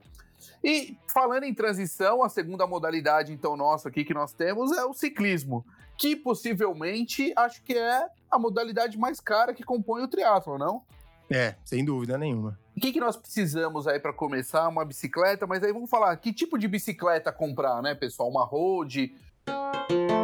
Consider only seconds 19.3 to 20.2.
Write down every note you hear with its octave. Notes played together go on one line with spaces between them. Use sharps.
C#4
C5
F3
A3